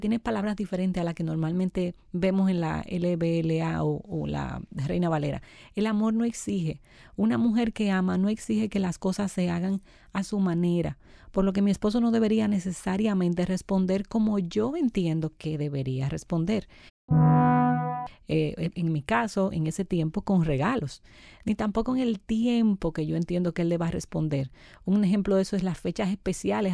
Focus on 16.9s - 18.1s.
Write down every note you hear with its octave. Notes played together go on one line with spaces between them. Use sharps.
D#3 B3 D4